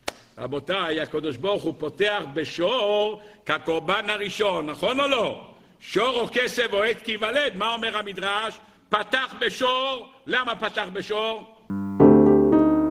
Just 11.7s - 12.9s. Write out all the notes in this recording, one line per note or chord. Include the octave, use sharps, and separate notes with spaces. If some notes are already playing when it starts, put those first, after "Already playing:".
Already playing: G2
D2 D3 A3 C4 G4
G4
D#4